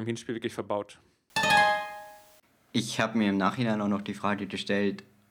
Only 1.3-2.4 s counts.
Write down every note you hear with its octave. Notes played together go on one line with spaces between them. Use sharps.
A5
D#5
G#5
C6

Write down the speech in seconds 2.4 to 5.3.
Ich habe mir im Nachhinein auch noch die Frage gestellt,